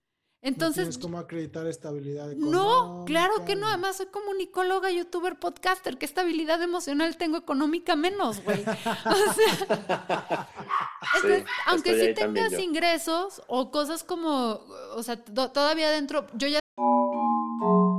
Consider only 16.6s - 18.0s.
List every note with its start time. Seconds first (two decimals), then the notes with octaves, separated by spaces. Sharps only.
16.78 B3 F#4 D5 G#5 B5
17.13 A#3 D#4 G#5 A#5 C6
17.59 F#3 G#4 E5 A5 A#5 C6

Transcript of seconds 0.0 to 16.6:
No Entonces, tienes cómo acreditar estabilidad no, claro que no. económica. Además, soy comunicóloga, youtuber, podcaster. ¿Qué estabilidad emocional tengo económica menos, güey? O sea, entonces, aunque sí tengas ingresos o cosas como, o sea, to- todavía dentro, yo ya